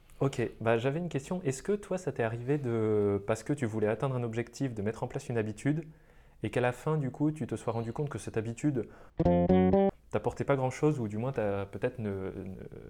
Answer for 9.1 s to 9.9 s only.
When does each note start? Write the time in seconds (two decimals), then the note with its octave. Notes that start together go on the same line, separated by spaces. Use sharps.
9.20 E3
9.25 F2 F3
9.49 F#2 F#3
9.73 G3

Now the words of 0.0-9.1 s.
Ok, bah, j'avais une question. Est-ce que toi, ça t'est arrivé de, parce que tu voulais atteindre un objectif, de mettre en place une habitude et qu'à la fin, du coup, tu te sois rendu compte que cette habitude